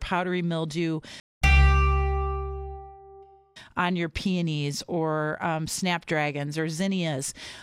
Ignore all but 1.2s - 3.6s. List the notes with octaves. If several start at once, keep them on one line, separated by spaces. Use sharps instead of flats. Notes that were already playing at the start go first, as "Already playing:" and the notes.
C#2 G4